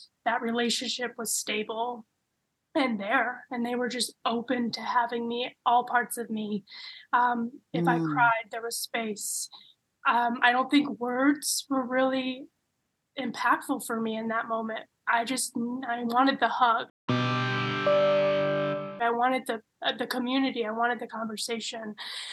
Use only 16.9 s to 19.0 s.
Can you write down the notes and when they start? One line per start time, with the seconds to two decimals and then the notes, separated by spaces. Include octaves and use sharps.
17.09 B2 D3 G3
17.87 D5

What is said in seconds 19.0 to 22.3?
I wanted the uh, the community. I wanted the conversation